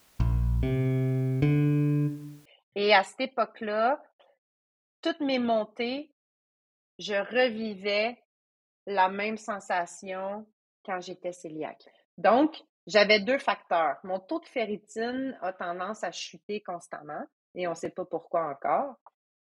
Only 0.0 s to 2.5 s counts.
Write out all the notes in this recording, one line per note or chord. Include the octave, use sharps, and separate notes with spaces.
A#1
C3
D3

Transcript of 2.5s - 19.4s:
Et à cette époque-là, toutes mes montées, je revivais la même sensation quand j'étais cœliaque. Donc, j'avais deux facteurs. Mon taux de ferritine a tendance à chuter constamment et on ne sait pas pourquoi encore.